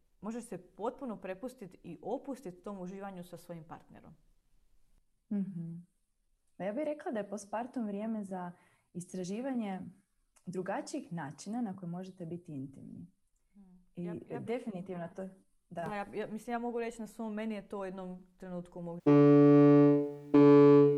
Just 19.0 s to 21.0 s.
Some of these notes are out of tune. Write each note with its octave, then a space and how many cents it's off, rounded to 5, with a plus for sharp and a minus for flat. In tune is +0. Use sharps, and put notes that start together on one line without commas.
D3 -25
D3 -35